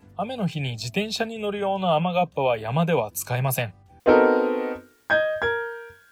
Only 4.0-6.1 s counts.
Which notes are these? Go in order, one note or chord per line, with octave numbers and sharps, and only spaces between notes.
B3 C4 D#4 F#4 A4 A#4
D#5 G6 G#6
A#4 G#6